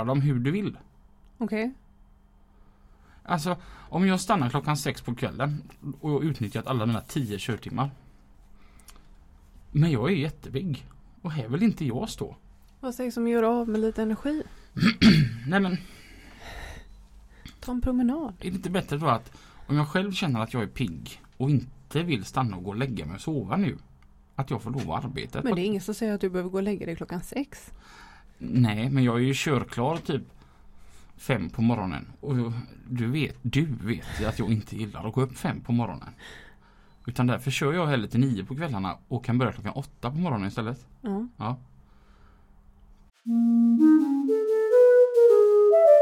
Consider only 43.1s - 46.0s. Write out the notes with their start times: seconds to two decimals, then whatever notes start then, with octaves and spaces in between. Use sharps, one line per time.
43.26 A#3
43.79 D#4
43.99 C#4
44.28 A4
44.47 A4
44.71 B4
45.15 A#4
45.29 G#4
45.72 E5
45.86 D5